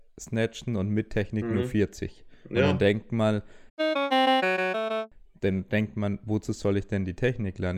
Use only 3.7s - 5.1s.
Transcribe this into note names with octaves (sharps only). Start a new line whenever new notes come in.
D#4
C#4
C4
C4
F#3
F#3
A3
A3